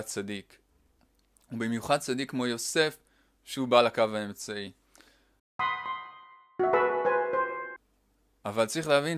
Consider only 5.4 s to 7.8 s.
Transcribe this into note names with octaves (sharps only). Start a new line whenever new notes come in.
F#5 B5 C6 D#6
C6
F#4 E5
G#4 B4 A5 B5 C#6 E6
B4 C5 G#5
C5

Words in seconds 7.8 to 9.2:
אבל צריך להבין